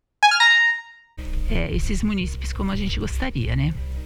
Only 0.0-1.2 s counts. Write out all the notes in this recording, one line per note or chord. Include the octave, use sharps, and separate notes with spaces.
G#5
F6
A#5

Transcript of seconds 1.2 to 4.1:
é, esses munícipes como a gente gostaria, né?